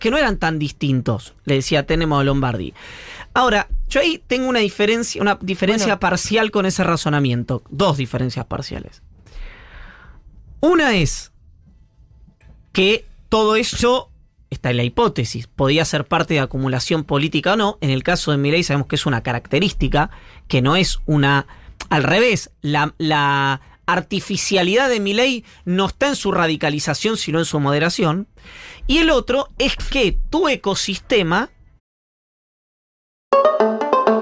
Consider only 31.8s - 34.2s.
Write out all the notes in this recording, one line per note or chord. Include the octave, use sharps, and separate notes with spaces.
C#5
D#5
A3
D4
C5
A3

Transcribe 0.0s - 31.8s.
que no eran tan distintos, le decía Tenenbaum a Lombardi. Ahora, yo ahí tengo una diferencia, una diferencia Bueno. parcial con ese razonamiento, dos diferencias parciales. Una es que todo eso está en la hipótesis. Podía ser parte de acumulación política o no. En el caso de Milei sabemos que es una característica, que no es una... Al revés, la, la artificialidad de Milei no está en su radicalización, sino en su moderación. Y el otro es que tu ecosistema,